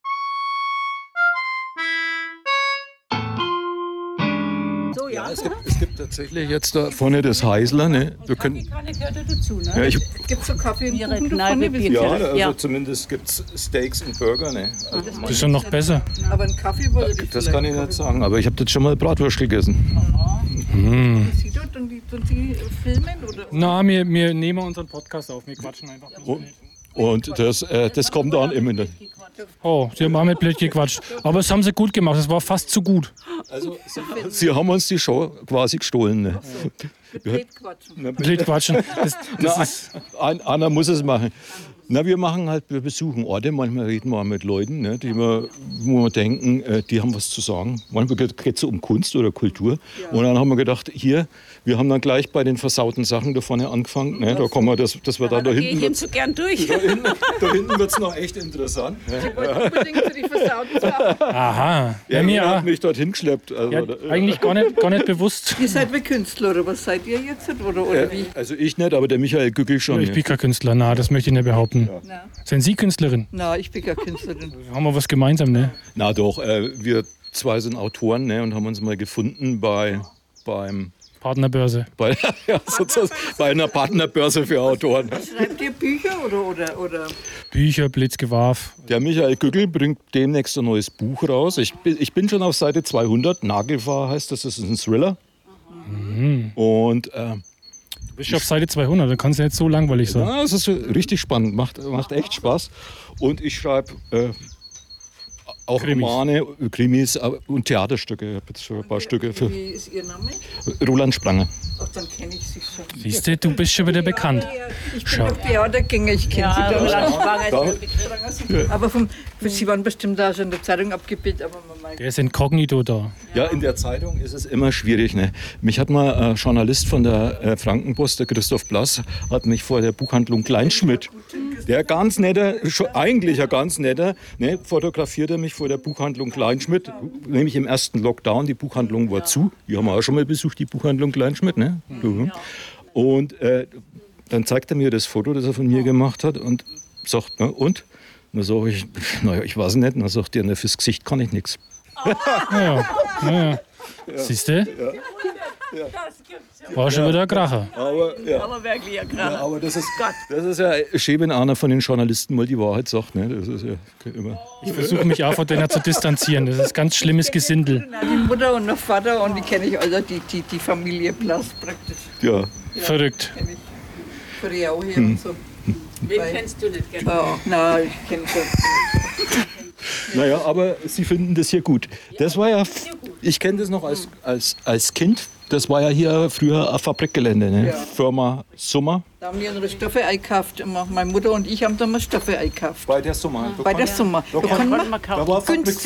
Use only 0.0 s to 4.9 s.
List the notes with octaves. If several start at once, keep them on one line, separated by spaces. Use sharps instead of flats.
C#6
F5
C6
E4
C#5
E2 A2 B3 A4 A5
F4 C6
G2 E3 G3 G#3 C#4 D4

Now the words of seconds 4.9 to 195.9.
So, ja. Es gibt, es gibt tatsächlich jetzt da vorne das Heisler. Ne? Wir können, Keine gehört ja dazu, ne? ja, ich, Gibt es so Kaffee und Ihre Kuchen Kneipe? Bier. ja, also Ja. zumindest gibt es Steaks und Burger. Ne? Also, Das ist schon noch besser. Aber einen Kaffee wollte ich das kann ich nicht sagen, aber ich habe jetzt schon mal Bratwurst gegessen. Sie dort und die, und die filmen? Oder? Na, wir, wir nehmen unseren Podcast auf. Wir quatschen einfach. Und, und das, äh, das kommt dann immer. in der- Oh, sie haben auch mit blöd gequatscht. Aber das haben sie gut gemacht. Das war fast zu gut. Also, Sie haben uns die Show quasi gestohlen. Ne? Blöd quatschen. Blöd quatschen. Das, das Na, einer muss es machen. Na, wir machen halt, wir besuchen Orte, manchmal reden wir auch mit Leuten, ne, die wir, wo wir denken, äh, die haben was zu sagen. Manchmal geht es um Kunst oder Kultur. Und dann haben wir gedacht, hier, wir haben dann gleich bei den versauten Sachen da vorne angefangen. Ne, da kommen wir, das, das wir da, da Da gehe hinten ich hin so gern durch. da hinten, da hinten wird es noch echt interessant. Ne? Ich wollte unbedingt für die versauten Sachen. aha. Ja, Ja, mir jemand hat mich dorthin geschleppt. Also, Ja, da- eigentlich gar nicht, gar nicht bewusst. Ihr seid wie Künstler oder was seid ihr jetzt? Oder, oder wie? also ich nicht, aber der Michael Gügel schon. Ich bin kein Künstler. Na, das möchte ich nicht behaupten. Na, Sind Sie Künstlerin? na, ich bin keine Künstlerin. Haben wir was gemeinsam, ne? Na doch, äh, wir zwei sind Autoren ne, und haben uns mal gefunden bei, beim, Partnerbörse. bei, ja, bei einer Partnerbörse für Autoren. Schreibt ihr Bücher oder, oder, oder? Bücher, Blitzgewarf. Der Michael Gügel bringt demnächst ein neues Buch raus. Ich bin, ich bin schon auf Seite 200. Nagelfahr heißt das, das ist ein Thriller. Und äh, bist auf Seite 200, da kannst du nicht so langweilig sein. ja, es ist richtig spannend, macht, macht echt Spaß. Und ich schreibe äh, auch Krimis. Romane, Krimis äh, und Theaterstücke. Ich habe jetzt schon ein paar Stücke für Wie ist Ihr Name? Roland Spranger. Ach, dann kenne ich Sie schon. Siehst du, du bist schon wieder bekannt. Ich bin Schau. doch Theatergänger, ich kenne Ja, Sie. Roland Spranger Da- ist. Aber vom, Sie waren bestimmt da schon in der Zeitung abgebildet, aber man Der ist inkognito da. Ja, in der Zeitung ist es immer schwierig. Ne? Mich hat mal ein Journalist von der äh, Frankenpost, der Christoph Blass, hat mich vor der Buchhandlung Kleinschmidt, der ganz netter, eigentlich ein ganz netter, ne, fotografiert er mich vor der Buchhandlung Kleinschmidt, nämlich im ersten Lockdown. Die Buchhandlung war zu. Die haben wir auch schon mal besucht, die Buchhandlung Kleinschmidt. Ne? Mhm. Und äh, dann zeigt er mir das Foto, das er von mir gemacht hat und sagt, ne, und? Dann sage ich, naja, ich weiß nicht. Und dann sagt er, na, fürs Gesicht kann ich nichts. Naja, naja. Siehst du? War schon wieder ein Kracher. Aber, ja. Aber wirklich ein Ja, Kracher. aber das ist, das ist ja schön, wenn einer von den Journalisten mal die Wahrheit sagt. Ne? Das ist ja immer. Ich versuche mich auch von denen zu distanzieren. Das ist ganz schlimmes Gesindel. die Mutter und der Vater und die kenne ich alle, die, die, die Familie Blass praktisch. Ja. Verrückt. Kenne ich. Der auch her Hm. und so. Wen kennst du nicht, gell? Oh, na, ich kenne schon. Naja, aber Sie finden das hier gut. Das war ja, ich kenne das noch als, als, als Kind. Das war ja hier früher ein Fabrikgelände, ne? Ja. Firma Summer. Da haben wir unsere Stoffe eingekauft. Immer. Meine Mutter und ich haben damals Stoffe eingekauft. Bei der Summer. Da Bei der Sommer. Da, kann- kann man, Da war Günstig.